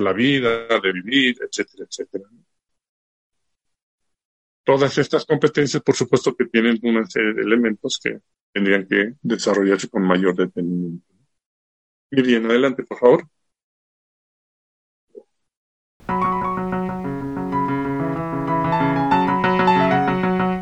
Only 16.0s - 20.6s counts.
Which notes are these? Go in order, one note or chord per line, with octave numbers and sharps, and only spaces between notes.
F#3 B5
F#3 C#6
B5
F#3 C#6
F#3
F#3
F#3
C#3
C#3
F#3
C#3 B5
C#3
C#3
E3
E3
C#3
E3 B5
E3
A5
C#3
C#3 G#5
F#3 A5
F#3 B5
F#3 B5
F#3
A5
C#3 E5
C#3 F#5
F#3
F#3
F#3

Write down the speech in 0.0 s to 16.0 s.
la vida, de vivir, etcétera, etcétera. Todas estas competencias, por supuesto, que tienen una serie de elementos que tendrían que desarrollarse con mayor detenimiento. Bien, adelante, por favor.